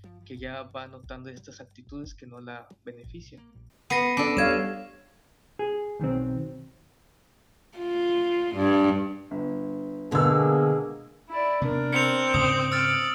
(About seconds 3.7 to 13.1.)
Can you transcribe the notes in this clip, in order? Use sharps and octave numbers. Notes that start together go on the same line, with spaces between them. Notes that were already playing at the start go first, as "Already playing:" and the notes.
B3 A#6 C7 D#7
D4 A4
G3 C#5 F5 G#6 E7
G#4
B1 D#3 F#3 C4
F4
G2
G1
B2 D3 G#3 A#3 G#4 E6
E4 D5
C3 B3 D4 A#4
C4 C#7 F7
G#2 C#3 D#6
D6 E6 F6 A6